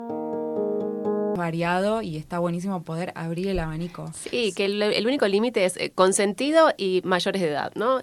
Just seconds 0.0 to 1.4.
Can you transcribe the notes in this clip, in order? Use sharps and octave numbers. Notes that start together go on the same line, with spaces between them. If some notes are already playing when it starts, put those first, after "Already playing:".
Already playing: A#3
D#3
A#3
G#3
G#3
G#3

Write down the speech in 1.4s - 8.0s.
variado y está buenísimo poder abrir el abanico. Sí, que el, único límite es eh, consentido y mayores de edad, ¿no?